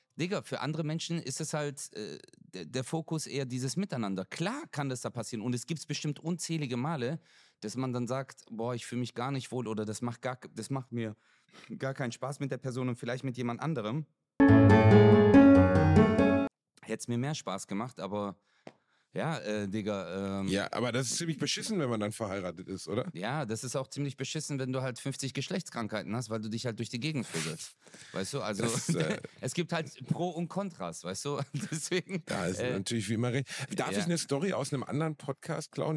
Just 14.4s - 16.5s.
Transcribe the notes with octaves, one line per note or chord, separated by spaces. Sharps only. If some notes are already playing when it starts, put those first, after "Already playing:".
Already playing: C#4 A4
A2
A2 A4
G#3
A3
C#4
F#2
D#3
A3
C#4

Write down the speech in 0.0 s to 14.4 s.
Digga, für andere Menschen ist es halt äh, der, Fokus eher dieses Miteinander. Klar kann das da passieren und es gibt bestimmt unzählige Male, dass man dann sagt, boah, ich fühle mich gar nicht wohl oder das macht gar, das macht mir gar keinen Spaß mit der Person und vielleicht mit jemand anderem.